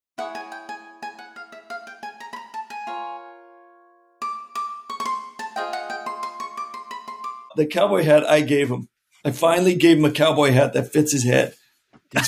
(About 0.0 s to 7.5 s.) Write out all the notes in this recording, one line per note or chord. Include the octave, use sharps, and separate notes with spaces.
E4 G#4 C#5 F#5
G#5
G5
G#5
G#5
F#5
F5
E5
F5
G5
G#5
A#5
B5
A#5
A5
G#5
F4 A#4 C#5
D6
D6
C#6
C#6
C6
A5
F4 G#4 C5 D#5 G5
F#5
G5
C6
C6
C#6
D6
C6
B5
C6
D6